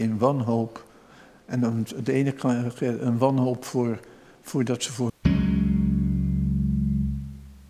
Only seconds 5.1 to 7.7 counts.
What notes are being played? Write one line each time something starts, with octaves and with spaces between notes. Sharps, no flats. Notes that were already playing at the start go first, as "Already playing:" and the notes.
C#2 F#3 G#3 C#4